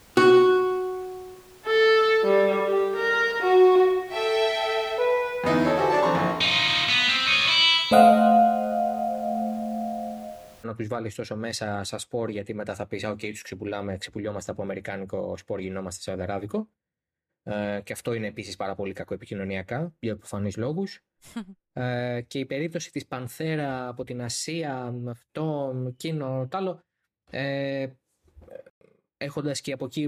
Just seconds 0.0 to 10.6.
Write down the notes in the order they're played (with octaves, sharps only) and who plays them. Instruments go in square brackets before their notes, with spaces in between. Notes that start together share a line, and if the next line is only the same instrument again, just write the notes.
[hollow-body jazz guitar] F#4
[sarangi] A4
G3
G4
A#4
F#4
[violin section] A4 E5 G5
[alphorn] B4
[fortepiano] E2 B3 D#4 E4
E4 A4 C#5
F#4 G4 A4 C5 G#5
D4 D5 A5
D3 E3 C4 A#5 C#6
A#1
[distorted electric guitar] D#4 F4
B3
C4
C#5 D#5
E4
[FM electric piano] A3 C5 D#5 F5 F#5